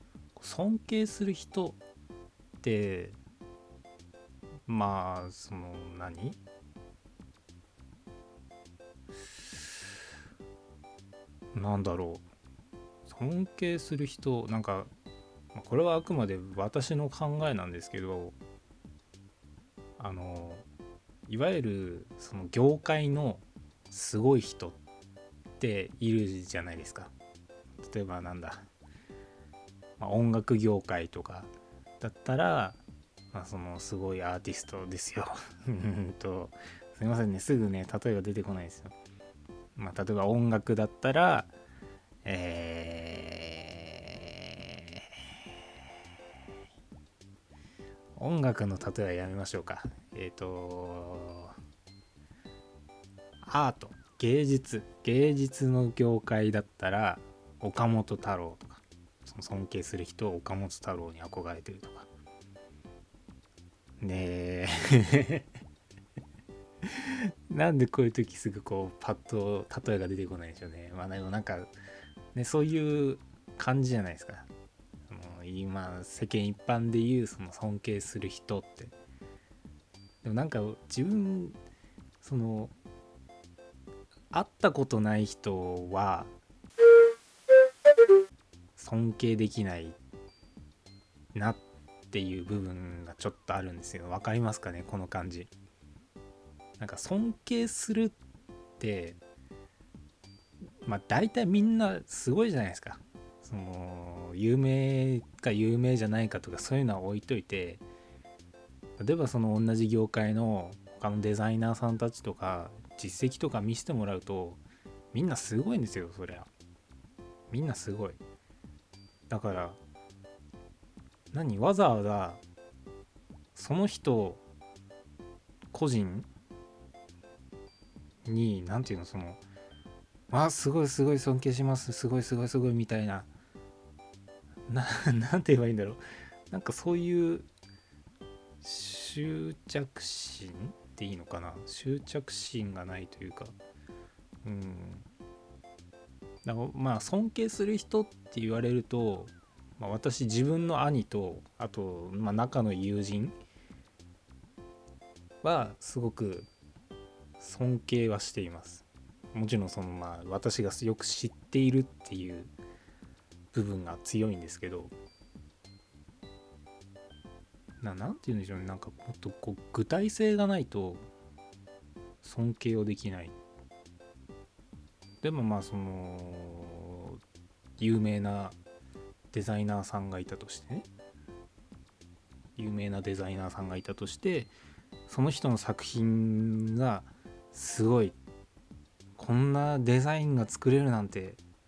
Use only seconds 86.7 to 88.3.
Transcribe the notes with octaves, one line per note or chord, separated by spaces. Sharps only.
A#4
C5
D5
A#4
G4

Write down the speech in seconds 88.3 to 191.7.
尊敬できないなっていう部分がちょっとあるんですよ。分かりますかね？この感じ。なんか尊敬するってまあ大体みんなすごいじゃないですか。その有名か有名じゃないかとかそういうのは置いといて例えばその同じ業界の他のデザイナーさんたちとか実績とか見せてもらうとみんなすごいんですよそりゃ。みんなすごい。だから何わざわざその人個人に何て言うのそのあすごいすごい尊敬しますすごいすごいすごいみたいなな なんて言えばいいんだろう。なんかそういう執着心っていいのかな。執着心がないというか。うん。だかまあ尊敬する人って言われると、まあ、私自分の兄とあと、まあ、仲の友人はすごく尊敬はしています。もちろんそのまあ私がよく知っているっていう部分が強いんですけどななんて言うんでしょうね。なんかもっとこう具体性がないと尊敬をできない。でもまあその有名なデザイナーさんがいたとしてね。有名なデザイナーさんがいたとしてその人の作品がすごいこんなデザインが作れるなんて